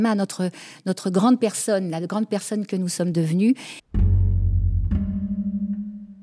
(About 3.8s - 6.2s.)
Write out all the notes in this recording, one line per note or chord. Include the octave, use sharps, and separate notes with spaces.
F#1 E2
G3 G#3